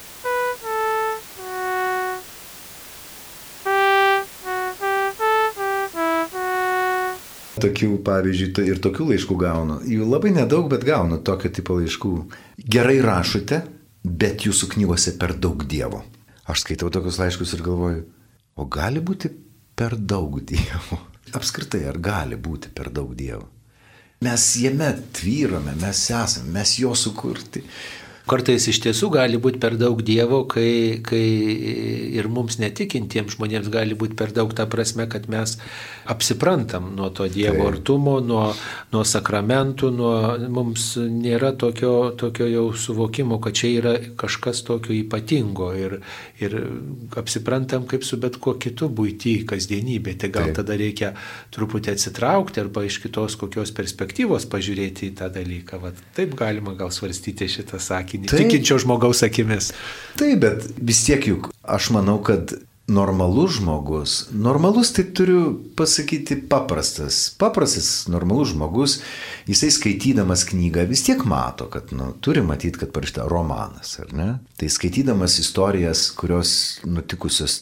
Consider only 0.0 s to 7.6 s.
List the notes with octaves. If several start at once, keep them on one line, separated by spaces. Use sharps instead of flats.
B4
A4
F#4
G4
F#4
G4
A4
G4
E4
F#4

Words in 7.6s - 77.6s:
tokių, pavyzdžiui, ir tokių laiškų gaunu. Jų labai nedaug, bet gaunu tokio tipo laiškų. Gerai rašote, bet jūsų knygose per daug Dievo. Aš skaitau tokius laiškus ir galvoju, o gali būti per daug Dievo? Apskritai, ar gali būti per daug Dievo? Mes jame tvyrome, mes esame, mes jo sukurti. Kartais iš tiesų gali būti per daug Dievo, kai, kai ir mums netikintiems žmonėms gali būti per daug ta prasme, kad mes apsiprantam nuo to Dievo tai. artumo, nuo, nuo sakramentų, nuo, mums nėra tokio, tokio jau suvokimo, kad čia yra kažkas tokio ypatingo ir, ir apsiprantam kaip su bet kuo kitu būti, kasdienybė. Tai gal tai. tada reikia truputį atsitraukti arba iš kitos kokios perspektyvos pažiūrėti į tą dalyką. Vat, taip galima gal svarstyti šitą sakinį sakinį, tai, tikinčio žmogaus akimis. Taip, bet vis tiek juk aš manau, kad normalus žmogus, normalus tai turiu pasakyti paprastas, paprastas normalus žmogus, jisai skaitydamas knygą vis tiek mato, kad nu, turi matyti, kad parašyta romanas, ar ne? Tai skaitydamas istorijas, kurios nutikusios